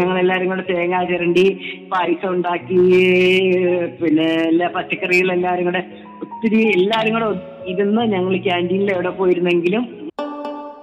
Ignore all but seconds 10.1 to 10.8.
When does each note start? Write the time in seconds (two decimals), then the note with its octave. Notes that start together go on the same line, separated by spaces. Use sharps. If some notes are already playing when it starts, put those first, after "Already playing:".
10.19 D4
10.45 D4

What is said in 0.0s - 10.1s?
ഞങ്ങൾ എല്ലാവരും കൂടെ തേങ്ങ ചിരണ്ടി പായസം ഉണ്ടാക്കി പിന്നെ എല്ലാ പച്ചക്കറികളും എല്ലാവരും കൂടെ ഒത്തിരി എല്ലാവരും കൂടെ ഇരുന്ന് ഞങ്ങൾ ക്യാന്റീനിൽ എവിടെ പോയിരുന്നെങ്കിലും